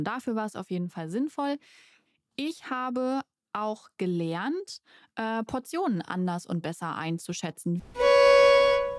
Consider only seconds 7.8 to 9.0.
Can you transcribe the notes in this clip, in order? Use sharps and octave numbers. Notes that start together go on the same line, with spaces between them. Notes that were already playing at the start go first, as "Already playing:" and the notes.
B4 C#5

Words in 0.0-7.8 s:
Dafür war es auf jeden Fall sinnvoll. Ich habe auch gelernt, äh, Portionen anders und besser einzuschätzen.